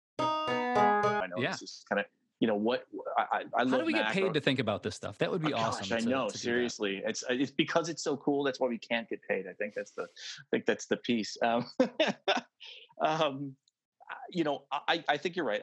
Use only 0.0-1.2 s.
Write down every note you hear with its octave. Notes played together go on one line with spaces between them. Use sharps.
D#4
B3
G#3
G#3